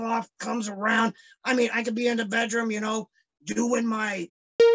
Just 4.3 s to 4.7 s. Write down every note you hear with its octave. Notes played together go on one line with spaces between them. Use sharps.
A#4